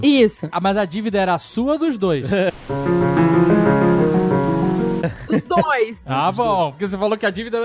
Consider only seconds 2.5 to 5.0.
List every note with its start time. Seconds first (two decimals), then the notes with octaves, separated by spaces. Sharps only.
2.69 C#3
2.86 F3
3.01 C#3
3.17 E3
3.33 F3
3.50 G#3
3.66 C#3
3.81 F3
3.98 D#3
4.14 F#3
4.31 C#3
4.47 E3
4.62 F#3
4.79 A#3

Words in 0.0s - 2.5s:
Isso, Ah, mas a dívida era sua ou dos dois?